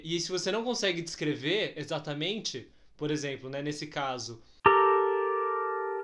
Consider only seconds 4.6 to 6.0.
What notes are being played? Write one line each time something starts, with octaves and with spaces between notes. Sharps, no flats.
G4 A4 A#4 A#5